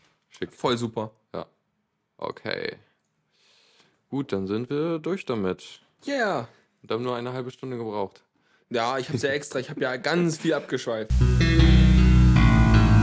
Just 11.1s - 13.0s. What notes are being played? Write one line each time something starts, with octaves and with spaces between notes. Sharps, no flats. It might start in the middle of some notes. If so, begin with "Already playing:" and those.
Already playing: B1
B2
E3
B1 D#3
B2
A1
G#2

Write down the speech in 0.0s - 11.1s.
Schick. Voll super. Ja. Okay. Gut, dann sind wir durch damit. Yeah. Und haben nur eine halbe Stunde gebraucht. Ja, ich hab's ja extra, ich habe ja ganz viel abgeschweift.